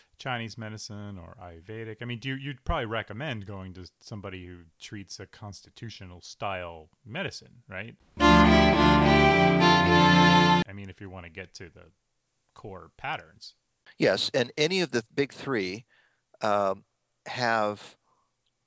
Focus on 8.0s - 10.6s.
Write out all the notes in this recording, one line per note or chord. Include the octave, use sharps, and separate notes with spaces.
D2 D3 F3 D4 F4
E4 G4
D2 D3 F3 D4 F4
E4 G4
F2 D3 F3
F4 A4
F2 D3 F3 F4 A4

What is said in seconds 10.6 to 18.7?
I mean, if you want to get to the core patterns. Yes, and any of the big three um, have